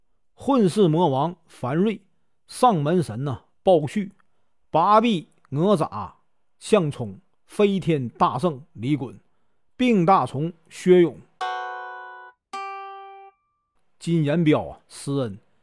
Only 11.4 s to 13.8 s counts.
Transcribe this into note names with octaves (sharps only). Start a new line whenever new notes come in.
F#4 A4 B4 C5
G4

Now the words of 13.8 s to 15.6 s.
金延彪啊施恩、